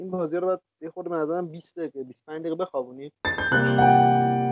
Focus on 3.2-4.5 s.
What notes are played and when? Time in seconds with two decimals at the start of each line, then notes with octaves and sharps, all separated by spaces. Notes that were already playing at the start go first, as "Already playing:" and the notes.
3.25 A6
3.38 G6
3.51 C3 G3 A#3 F#6
3.78 F#5
3.81 G5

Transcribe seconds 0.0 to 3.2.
این بازی رو بعد یه خورده به نظرم 20 دقیقه 25 دقیقه بخوابونی.